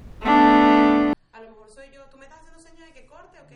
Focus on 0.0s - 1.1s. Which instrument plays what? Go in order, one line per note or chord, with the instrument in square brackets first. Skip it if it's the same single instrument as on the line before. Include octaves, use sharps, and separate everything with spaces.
[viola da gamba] A3 B3 D4